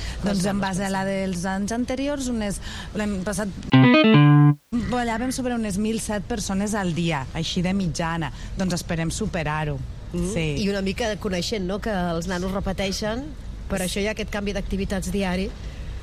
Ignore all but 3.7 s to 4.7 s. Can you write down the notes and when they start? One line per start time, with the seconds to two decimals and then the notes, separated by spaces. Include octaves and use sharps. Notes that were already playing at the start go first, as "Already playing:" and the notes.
3.73 C3
3.84 B3
3.94 D#4
4.04 A3
4.14 D3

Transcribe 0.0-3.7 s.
Doncs en base a la dels anys anteriors, unes, l'any passat